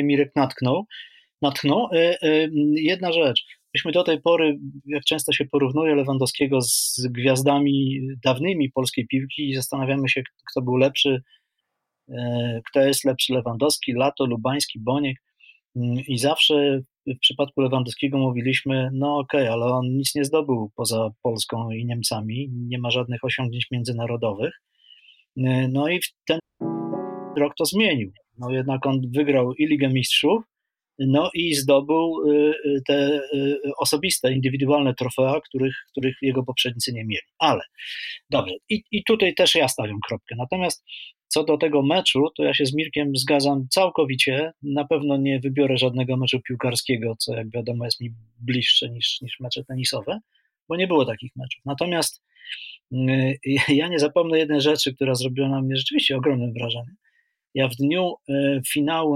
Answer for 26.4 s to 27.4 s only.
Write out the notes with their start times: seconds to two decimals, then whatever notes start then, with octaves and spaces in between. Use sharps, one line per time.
26.60 C#3 E3 G3 A#3 E4
26.92 G3 C#4 F#4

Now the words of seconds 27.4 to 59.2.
rok to zmienił. No jednak on wygrał i Ligę Mistrzów, no i zdobył y, y, te y, osobiste, indywidualne trofea, których, których jego poprzednicy nie mieli. Ale dobrze, i, i tutaj też ja stawiam kropkę. Natomiast co do tego meczu, to ja się z Mirkiem zgadzam całkowicie. Na pewno nie wybiorę żadnego meczu piłkarskiego, co jak wiadomo jest mi bliższe niż, niż mecze tenisowe, bo nie było takich meczów. Natomiast ja nie zapomnę jednej rzeczy, która zrobiła na mnie rzeczywiście ogromne wrażenie. Ja w dniu finału